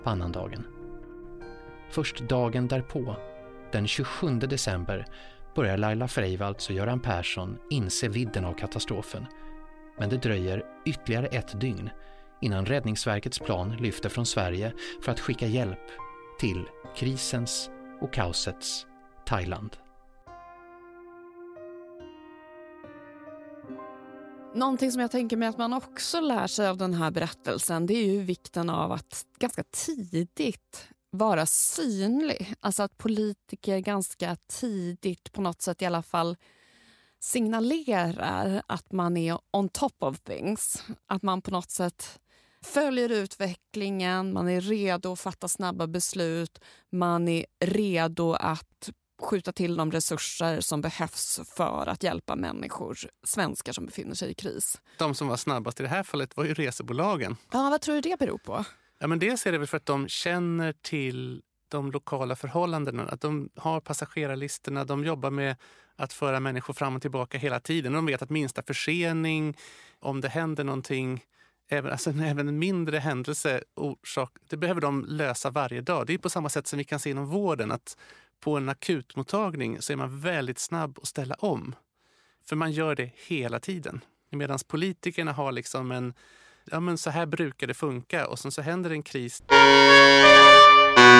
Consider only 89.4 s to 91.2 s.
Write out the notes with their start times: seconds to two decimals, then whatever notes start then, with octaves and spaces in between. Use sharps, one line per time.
89.51 C#3 A#4
89.88 C#5
90.24 D5
90.97 B2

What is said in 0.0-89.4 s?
på annandagen. Först dagen därpå, den 27 december, börjar Laila Freivalds och Göran Persson inse vidden av katastrofen. Men det dröjer ytterligare ett dygn innan Räddningsverkets plan lyfter från Sverige för att skicka hjälp till krisens och kaosets Thailand. Någonting som jag tänker mig att man också lär sig av den här berättelsen det är ju vikten av att ganska tidigt vara synlig. Alltså att politiker ganska tidigt på något sätt i alla fall signalerar att man är on top of things. Att man på något sätt följer utvecklingen, man är redo att fatta snabba beslut, man är redo att skjuta till de resurser som behövs för att hjälpa människor, svenskar som befinner sig i kris. De som var snabbast i det här fallet var ju resebolagen. Ja, vad tror du det beror på? Ja, men dels är det väl för att de känner till de lokala förhållandena. Att de har passagerarlistorna, de jobbar med att föra människor fram och tillbaka hela tiden. De vet att minsta försening, om det händer någonting, även, alltså, även en mindre händelse, orsak, det behöver de lösa varje dag. Det är på samma sätt som vi kan se inom vården, att på en akutmottagning så är man väldigt snabb att ställa om. För man gör det hela tiden. Medan politikerna har liksom en, ja men så här brukar det funka och sen så händer en kris,